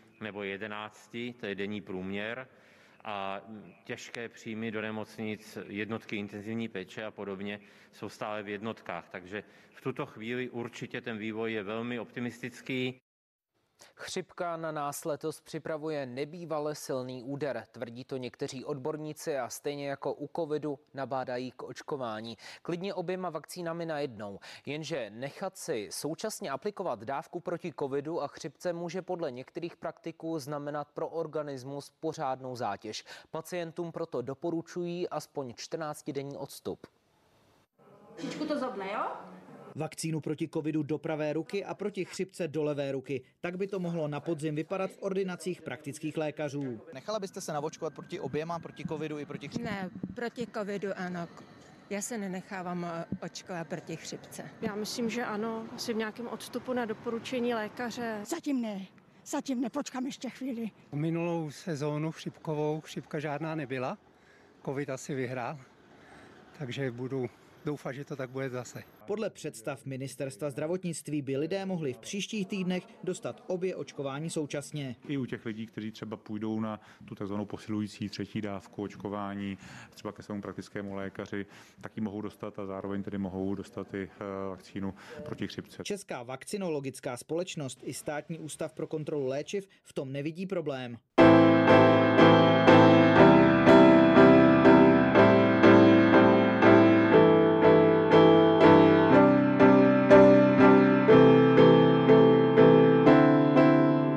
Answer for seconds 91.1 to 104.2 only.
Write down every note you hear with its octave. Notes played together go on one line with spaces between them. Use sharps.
A2 E3 C4 E4
A2 E3 C4 E4
A2 E3 C4 E4
A2 E3 C4 E4
E2 C3 G3 E4
E2 C3 G3 E4
E2 C3 G3 E4
E2 C3 G3 E4
A2 G3 C4 E4
A2 G3 C4 E4
A2 G3 C4 E4
A2 G3 C4 E4
G2 E3 A3 E4
G2 E3 A3 E4
G2 E3 A3 E4
G2 E3 A3 E4
C3 G3 D4
C3 G3 D4
C3 G3 D4
C3 G3 D4
C3 E3 A3
C3 E3 A3
C3 E3 A3
C3 E3 A3
D3 C4 E4
D3 C4 E4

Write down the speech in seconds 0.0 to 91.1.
nebo jedenácti, to je denní průměr a těžké příjmy do nemocnic, jednotky intenzivní péče a podobně jsou stále v jednotkách. Takže v tuto chvíli určitě ten vývoj je velmi optimistický. Chřipka na nás letos připravuje nebývale silný úder, tvrdí to někteří odborníci a stejně jako u covidu nabádají k očkování. Klidně oběma vakcínami najednou, jenže nechat si současně aplikovat dávku proti covidu a chřipce může podle některých praktiků znamenat pro organismus pořádnou zátěž. Pacientům proto doporučují aspoň 14-denní odstup. Trošičku to zobne, jo? Vakcínu proti covidu do pravé ruky a proti chřipce do levé ruky. Tak by to mohlo na podzim vypadat v ordinacích praktických lékařů. Nechala byste se navočkovat proti oběma, proti covidu i proti chřipce? Ne, proti covidu ano. Já se nenechávám eh, očkovat proti chřipce. Já myslím, že ano, asi v nějakém odstupu na doporučení lékaře. Zatím ne. Zatím nepočkám ještě chvíli. Minulou sezónu chřipkovou chřipka žádná nebyla. Covid asi vyhrál, takže budu doufat, že to tak bude zase. Podle představ ministerstva zdravotnictví by lidé mohli v příštích týdnech dostat obě očkování současně. I u těch lidí, kteří třeba půjdou na tu tzv. posilující třetí dávku očkování, třeba ke svému praktickému lékaři, taky mohou dostat a zároveň tedy mohou dostat i eh, vakcínu proti chřipce. Česká vakcinologická společnost i státní ústav pro kontrolu léčiv v tom nevidí problém.